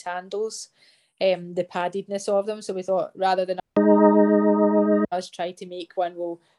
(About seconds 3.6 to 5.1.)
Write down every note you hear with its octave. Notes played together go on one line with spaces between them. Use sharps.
G#3 D#4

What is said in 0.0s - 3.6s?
handles, um, the paddedness of them. So we thought rather than